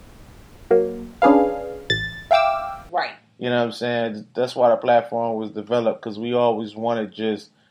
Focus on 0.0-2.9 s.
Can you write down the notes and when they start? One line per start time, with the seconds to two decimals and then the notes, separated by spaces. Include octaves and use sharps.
0.71 F#3 A#3
1.22 C#4 D4 G#4 B4 F5
1.90 A1 A6
2.31 E5 F5 G5 D6 E6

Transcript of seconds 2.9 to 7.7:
right. You know what I'm saying? That's why the platform was developed because we always wanted just